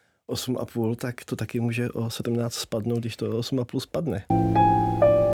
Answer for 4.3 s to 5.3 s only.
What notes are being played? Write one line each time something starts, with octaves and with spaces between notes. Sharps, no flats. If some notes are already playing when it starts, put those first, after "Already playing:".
Already playing: A1 A2 F3 G5
G#5
D5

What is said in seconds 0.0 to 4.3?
8,5, tak to taky může o 17 spadnout, když to o 8,5 spadne.